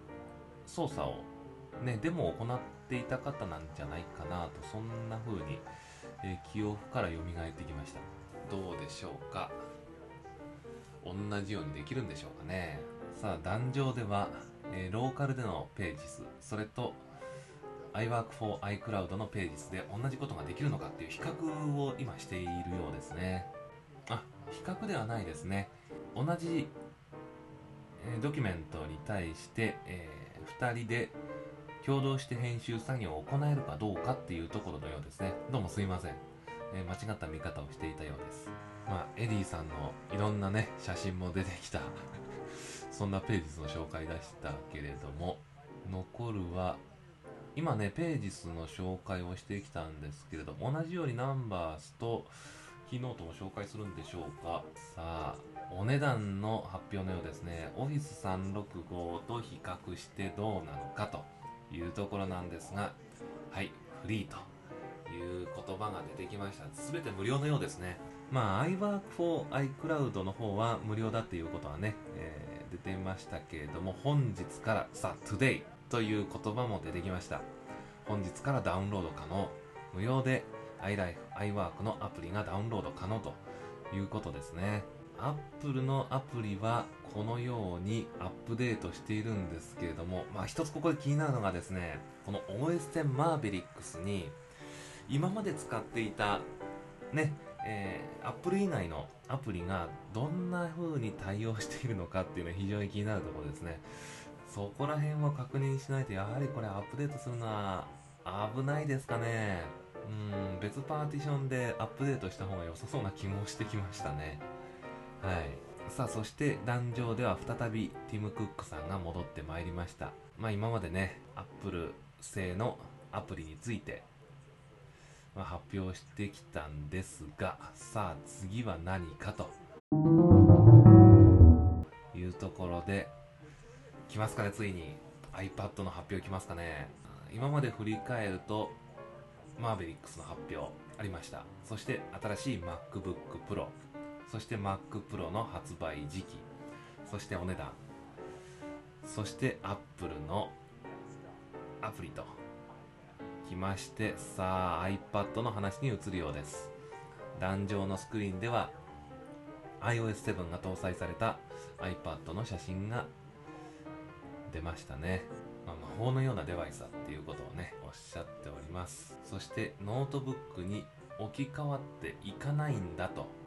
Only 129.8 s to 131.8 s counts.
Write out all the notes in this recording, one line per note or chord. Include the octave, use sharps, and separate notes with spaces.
D#3
E3
F3
G2 E3 F#3
G#2 D#3 F3
A#2 D3 E3
A2 E3 F#3
G#2
G2
F#2
E2